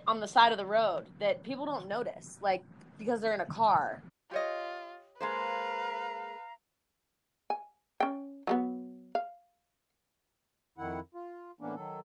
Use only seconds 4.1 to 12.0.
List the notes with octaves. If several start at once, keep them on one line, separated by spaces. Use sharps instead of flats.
F4 G4 C#5 D#5
G#3 A#3 B4 C5 F5 A#5
G#5
C#4 G5
F#3 G#3 B3
F5
F2 D#3 E4 F#5
F4
A2 E3 A#3 B3 C#4 D4
D#3 F#3 A4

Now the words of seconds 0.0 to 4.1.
on the side of the road that people don't notice, like because they're in a car,